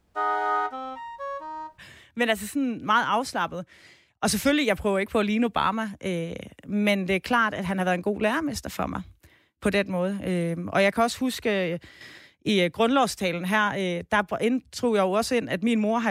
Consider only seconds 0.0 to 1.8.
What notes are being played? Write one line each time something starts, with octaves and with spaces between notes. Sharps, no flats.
D#4 G#4 D#5 F#5
C4
A#5
C#5
D#4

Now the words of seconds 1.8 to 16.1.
men altså sådan meget afslappet. Og selvfølgelig, jeg prøver ikke på at ligne Obama, øh, men det er klart, at han har været en god lærermester for mig på den måde. Øh, og jeg kan også huske øh, i øh, grundlovstalen her, øh, der indtog jeg jo også ind, at min mor har